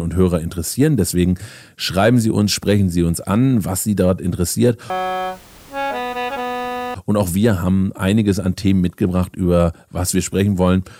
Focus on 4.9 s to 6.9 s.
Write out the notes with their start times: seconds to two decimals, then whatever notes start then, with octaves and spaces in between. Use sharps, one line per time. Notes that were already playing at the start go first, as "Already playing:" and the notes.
Already playing: F#3
5.71 C#4
5.90 G#3
5.93 B3
6.15 B3
6.31 C#4
6.37 B3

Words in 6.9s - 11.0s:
Und auch wir haben einiges an Themen mitgebracht, über was wir sprechen wollen.